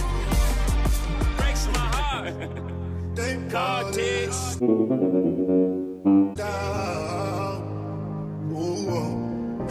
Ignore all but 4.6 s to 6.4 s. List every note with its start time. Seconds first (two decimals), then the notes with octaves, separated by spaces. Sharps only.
4.61 B2
4.68 A2
4.78 A2
4.90 C3
5.01 F#2
5.13 F#2
5.24 E2
5.36 F#2
5.47 F#2
6.05 G2